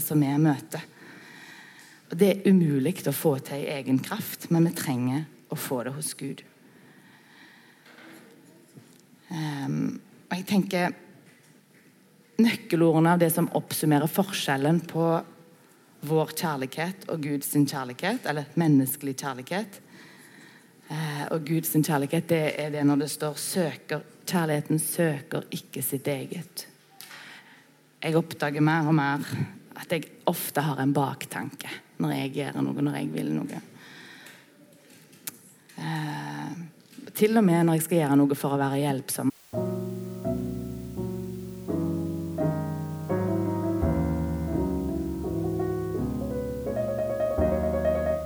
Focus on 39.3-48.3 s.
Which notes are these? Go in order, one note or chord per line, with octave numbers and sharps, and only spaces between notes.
A#2 F#3 D#5
C#2 B2 F#3 E5
A#2 F#3
F#2 E3 G#3
F#2 D#3 G#3 D#5
G#2 F#3 C#5
E4
D#4
E4
D#2 C#3 E3 E4
E4
C#2 C#3 F#3 D#4
E4
G#2 E3 G#3 F#4
E4
F#4
F#4
C#2 B2 G#3 G#4
C#5
B4
A#2 G#3 C#5
D#5
C#5
D#5
C#5
D#5
C#5
D#2 D#3 F#3 D#5
C#5
D#5
C#5
D#5
C#5
D#5